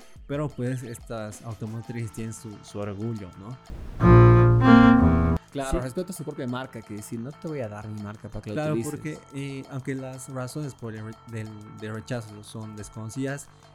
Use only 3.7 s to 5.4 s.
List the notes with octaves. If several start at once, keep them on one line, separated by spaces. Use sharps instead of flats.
A#1 F3
A#3 C4
E2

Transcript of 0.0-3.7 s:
pero pues estas automotrices tienen su, su orgullo, ¿no?